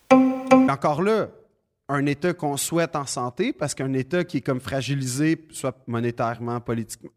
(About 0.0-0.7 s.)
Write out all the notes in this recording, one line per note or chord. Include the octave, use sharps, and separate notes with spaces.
C4
C4